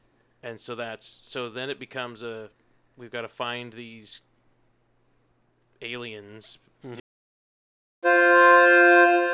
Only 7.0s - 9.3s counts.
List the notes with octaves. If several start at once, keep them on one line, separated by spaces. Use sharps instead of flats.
F4 C5